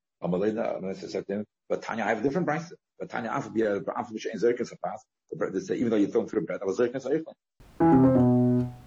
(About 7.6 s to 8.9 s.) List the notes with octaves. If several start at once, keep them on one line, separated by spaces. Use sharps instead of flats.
E3
C3
C4
B2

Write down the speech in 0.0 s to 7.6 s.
Amalena, said to him, but Tanya, I have a different price. But Tanya, after be a after be shein zerknes a pass. They say even though you don't throw bread, that was zerknes a